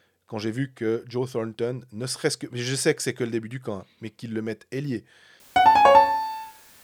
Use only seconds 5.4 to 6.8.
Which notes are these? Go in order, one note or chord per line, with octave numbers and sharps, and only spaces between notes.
F#5
A5
G#5
C#5
A5